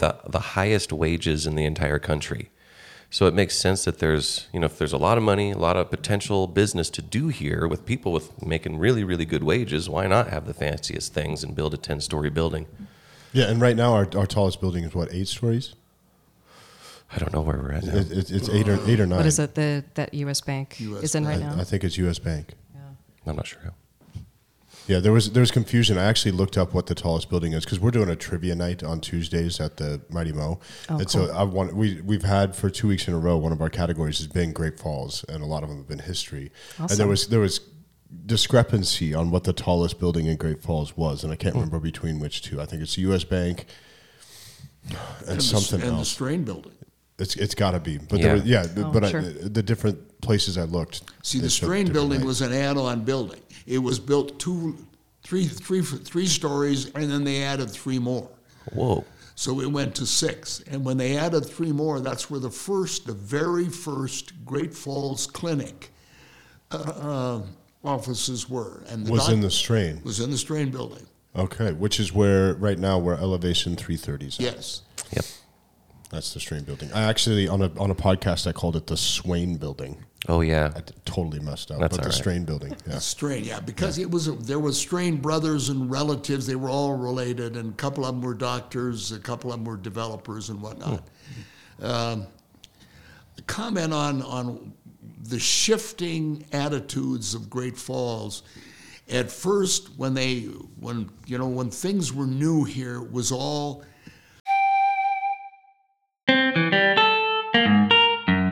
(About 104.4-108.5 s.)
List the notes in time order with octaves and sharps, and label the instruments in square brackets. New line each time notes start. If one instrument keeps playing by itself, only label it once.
[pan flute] G5
[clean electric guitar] C4
E3
G3
A4
A#3
G#2
A#4
F#2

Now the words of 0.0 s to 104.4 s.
the the highest wages in the entire country. So it makes sense that there's you know if there's a lot of money, a lot of potential business to do here with people with making really really good wages. Why not have the fanciest things and build a ten story building? Yeah, and right now our, our tallest building is what eight stories. I don't know where we're at now. It, it, it's eight or eight or nine. What is it? The that U.S. Bank US is in right I, now. I think it's U.S. Bank. yeah. I'm not sure. How. Yeah, there was there was confusion. I actually looked up what the tallest building is because we're doing a trivia night on Tuesdays at the Mighty Mo, Oh, and so. I want we we've had for two weeks in a row. One of our categories has been Great Falls, and a lot of them have been history. And there was there was discrepancy on what the tallest building in Great Falls was, and I can't hmm. remember between which two. I think it's the U.S. Bank and, the- something and the. Strain Building. It's it's got to be, but Yeah. there was, yeah, Oh, but sure. I, the different places I looked. See, the Strain Building heights. was an add-on building. It was built two, three, three, three stories, and then they added three more. Whoa. So it went to six. And when they added three more, that's where the first, the very first Great Falls Clinic uh, uh, offices were. And the was doc- in the strain. was in the Strain Building. Okay, which is where right now we're elevation 330s. Yes. Yep. That's the Strain building. I actually on a on a podcast I called it the Swain building. Oh yeah. I t- totally messed up, That's but the all right. Strain building. Yeah. Strain, yeah, because it was a, there was Strain brothers and relatives. They were all related, and a couple of them were doctors, a couple of them were developers and whatnot. Um, comment on on the shifting attitudes of Great Falls. At first, when they when you know when things were new here, it was all